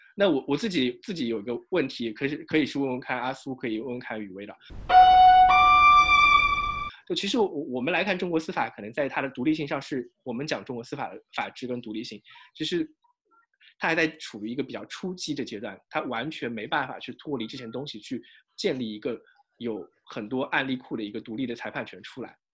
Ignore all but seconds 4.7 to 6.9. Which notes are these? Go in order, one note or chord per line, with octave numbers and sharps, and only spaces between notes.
F#5
D6